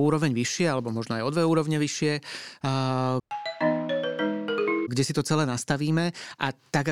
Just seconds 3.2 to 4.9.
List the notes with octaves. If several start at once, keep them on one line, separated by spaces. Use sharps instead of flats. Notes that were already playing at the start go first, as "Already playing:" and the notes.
G#5
E5
E3 B3 D#4 D#5
C#5
B4
G#3 D#4 B4
A#4
G#4
E4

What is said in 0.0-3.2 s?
úroveň vyššie, alebo možno aj o dve úrovne vyššie, uh,